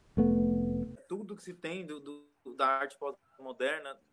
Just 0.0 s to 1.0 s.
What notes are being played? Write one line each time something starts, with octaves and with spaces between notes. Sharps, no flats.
F1 A3 B3